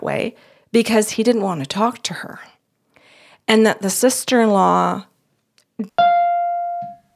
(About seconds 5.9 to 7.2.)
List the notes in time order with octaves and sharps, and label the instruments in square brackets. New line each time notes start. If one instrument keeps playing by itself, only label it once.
[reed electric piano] F5